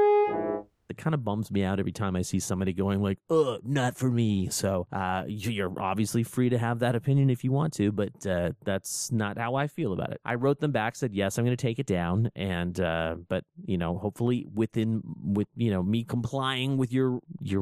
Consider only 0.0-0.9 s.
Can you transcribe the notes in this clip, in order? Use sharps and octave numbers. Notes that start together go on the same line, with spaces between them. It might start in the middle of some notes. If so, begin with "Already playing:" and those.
Already playing: G#4
A#1 G#2 E3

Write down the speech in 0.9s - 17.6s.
It kind of bums me out every time I see somebody going like, ugh, not for me. So, uh, you're obviously free to have that opinion if you want to, but, uh, that's not how I feel about it. I wrote them back, said, yes, I'm going to take it down. And, uh, but, you know, hopefully within, with, you know, me complying with your, your